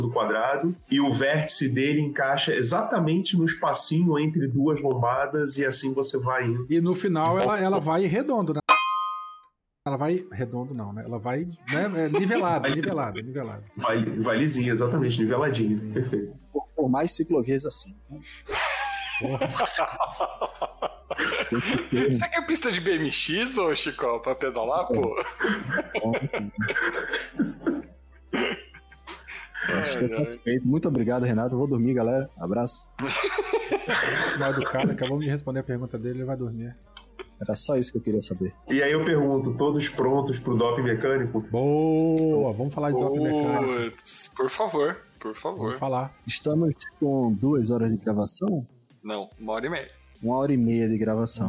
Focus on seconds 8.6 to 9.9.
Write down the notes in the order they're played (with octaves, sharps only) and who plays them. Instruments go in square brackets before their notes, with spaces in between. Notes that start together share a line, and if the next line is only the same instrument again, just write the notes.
[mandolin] C6 D#6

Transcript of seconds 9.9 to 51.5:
Ela vai. Redondo não, né? Ela vai né, é, nivelada, nivelada, nivelada. Vai, vai lisinho, exatamente, niveladinho. Perfeito. Por, mais ciclovias assim. Que ter Você quer pista de BMX, ô Chico, pra pedalar, pô? Acho que é perfeito. Muito obrigado, Renato. Vou dormir, galera. Abraço. Mal educado, acabamos de responder a pergunta dele, ele vai dormir. Era só isso que eu queria saber. E aí eu pergunto, todos prontos pro doping mecânico? Boa! Vamos falar de doping mecânico. Putz, por favor, por favor. Vamos falar. Estamos com duas horas de gravação? Não, uma hora e meia. Uma hora e meia de gravação.